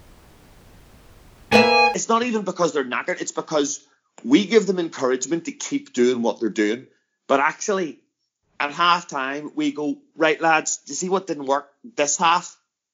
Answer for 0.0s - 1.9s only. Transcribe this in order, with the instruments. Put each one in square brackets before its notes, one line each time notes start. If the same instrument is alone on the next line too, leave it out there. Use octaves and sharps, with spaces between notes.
[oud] A#3 B4 E5 [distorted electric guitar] G#5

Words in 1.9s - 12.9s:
It's not even because they're knackered. It's because we give them encouragement to keep doing what they're doing. But actually, at half time, we go right, lads. You see what didn't work this half?